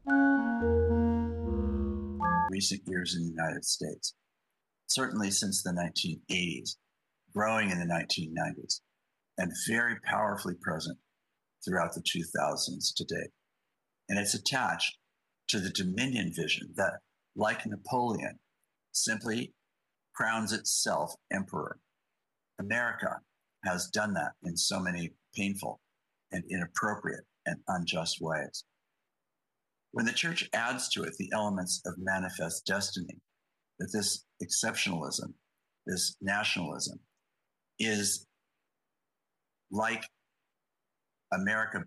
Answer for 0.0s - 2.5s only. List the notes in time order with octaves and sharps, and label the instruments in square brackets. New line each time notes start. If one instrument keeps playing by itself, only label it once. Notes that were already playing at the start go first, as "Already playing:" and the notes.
[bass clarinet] C#4 [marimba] F5 F#6
[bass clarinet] A#3
[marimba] E2 A#4
[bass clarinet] A#3
C#2
[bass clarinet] F3 [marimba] A5 D6 G#6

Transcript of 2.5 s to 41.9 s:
recent years in the United States, certainly since the 1980s, growing in the 1990s, and very powerfully present throughout the 2000s to date. And it's attached to the dominion vision that, like Napoleon, simply crowns itself emperor. America has done that in so many painful and inappropriate and unjust ways. When the church adds to it the elements of manifest destiny, that this exceptionalism, this nationalism, is like America